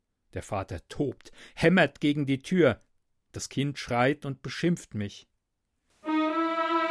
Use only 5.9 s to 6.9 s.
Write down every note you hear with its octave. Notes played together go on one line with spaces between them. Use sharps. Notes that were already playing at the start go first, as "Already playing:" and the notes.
D#4
E4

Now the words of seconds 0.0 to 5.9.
Der Vater tobt, hämmert gegen die Tür. Das Kind schreit und beschimpft mich.